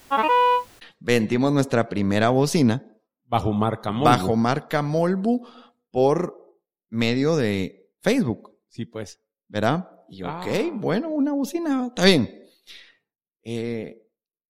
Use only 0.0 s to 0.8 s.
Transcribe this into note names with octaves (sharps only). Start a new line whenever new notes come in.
C#4
A3
D#4
B4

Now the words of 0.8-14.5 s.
Vendimos nuestra primera bocina. Bajo marca Molbu. Bajo marca Molbu por medio de Facebook. Sí, pues. ¿Verdad? Y ok, ah. bueno, una bocina, está bien. Eh,